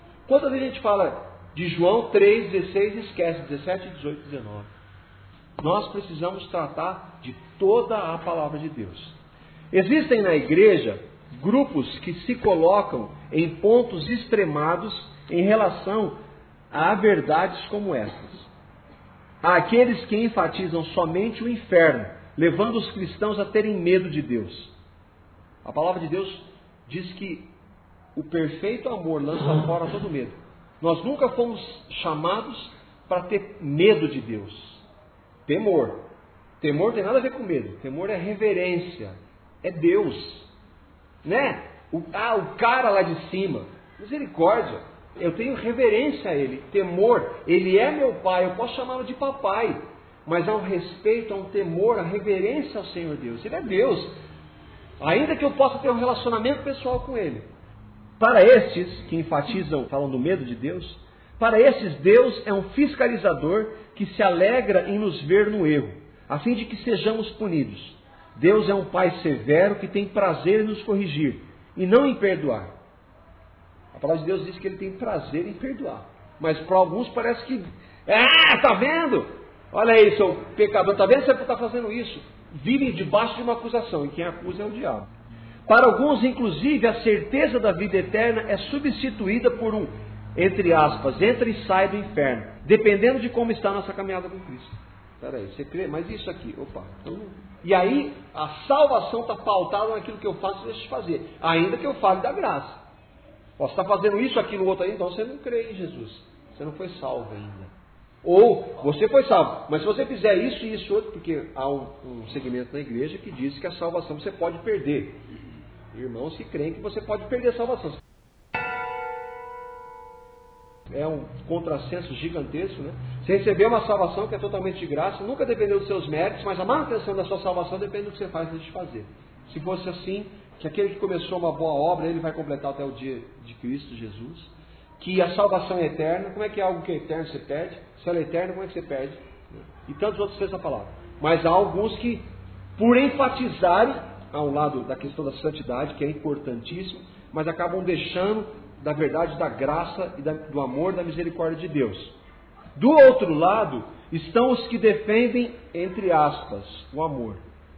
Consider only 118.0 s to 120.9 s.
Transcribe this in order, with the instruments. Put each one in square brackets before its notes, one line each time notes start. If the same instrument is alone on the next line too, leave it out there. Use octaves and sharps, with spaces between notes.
[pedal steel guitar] A#4 B4 F#5 A5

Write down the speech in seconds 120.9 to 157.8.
É um contrassenso gigantesco, né? Você recebeu uma salvação que é totalmente de graça, nunca dependeu dos seus méritos, mas a manutenção da sua salvação depende do que você faz deixa de fazer. Se fosse assim, que aquele que começou uma boa obra, ele vai completar até o dia de Cristo Jesus. Que a salvação é eterna, como é que é algo que é eterno você perde? Se ela é eterna, como é que você perde? E tantos outros fez a palavra. Mas há alguns que, por enfatizarem ao lado da questão da santidade, que é importantíssimo, mas acabam deixando da verdade da graça e da, do amor da misericórdia de Deus. Do outro lado estão os que defendem, entre aspas, o amor.